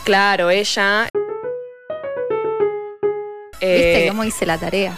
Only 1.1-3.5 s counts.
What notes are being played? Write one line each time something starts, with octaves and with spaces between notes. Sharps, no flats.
G#4
A4
B4
D#5
C#5
B4
A4
A4
G#4
G#4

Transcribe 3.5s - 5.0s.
¿Viste eh, cómo hice la tarea?